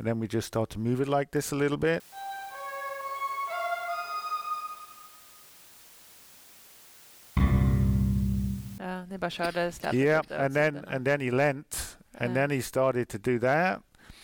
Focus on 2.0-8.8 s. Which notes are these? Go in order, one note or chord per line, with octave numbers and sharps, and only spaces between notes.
G5
C#5
C#6
F5
D#6
C2 G2 A#2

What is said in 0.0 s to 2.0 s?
and then we just start to move it like this a little bit.